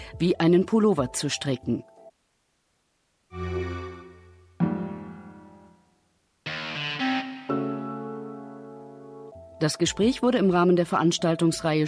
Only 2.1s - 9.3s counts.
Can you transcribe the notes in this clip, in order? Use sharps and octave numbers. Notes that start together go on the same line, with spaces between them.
F2 F#4 D6
F2 G#2 D#3 G3
D#2
D3
C4 C#4 D#4
C#3 A3 C#4 F#4 A4 E6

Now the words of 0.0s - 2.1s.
wie einen Pullover zu stricken.